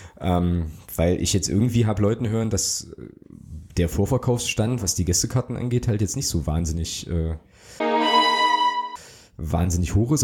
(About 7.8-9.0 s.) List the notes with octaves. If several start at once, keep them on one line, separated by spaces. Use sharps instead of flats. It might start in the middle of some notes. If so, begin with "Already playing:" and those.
Already playing: A#3 D#4 G#4
B5